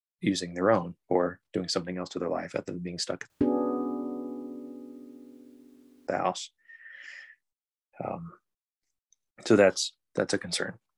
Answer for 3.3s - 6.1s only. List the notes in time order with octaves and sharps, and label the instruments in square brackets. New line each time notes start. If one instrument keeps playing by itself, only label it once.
[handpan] B3 C#4 D4 F#4 G#4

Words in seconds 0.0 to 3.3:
using their own or doing something else to their life other than being stuck at